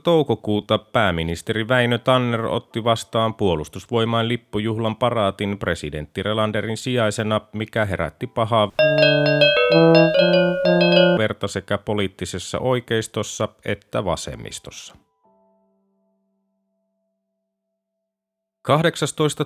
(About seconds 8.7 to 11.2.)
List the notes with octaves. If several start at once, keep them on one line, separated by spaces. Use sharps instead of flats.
D3 D#5
D#5
D5
D#5
D5
B4
E3 D5
D#5
C#5
F3 D5
C#5
F3 D#5
D5
D5
C#5